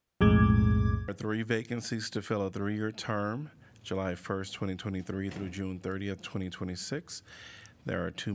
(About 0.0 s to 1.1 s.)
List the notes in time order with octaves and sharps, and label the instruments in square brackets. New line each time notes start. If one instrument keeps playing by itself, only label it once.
[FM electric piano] B1 F2 A2 G#3 D6 G#6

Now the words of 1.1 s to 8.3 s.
are three vacancies to fill a three-year term, July 1st, 2023 through June 30th, 2026. There are two